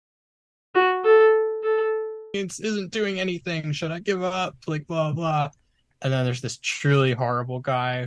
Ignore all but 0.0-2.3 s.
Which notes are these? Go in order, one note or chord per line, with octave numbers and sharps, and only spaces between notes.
F#4
A4
A4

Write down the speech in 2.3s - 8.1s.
is, isn't doing anything. Should I give up? Like blah blah. And then there's this truly horrible guy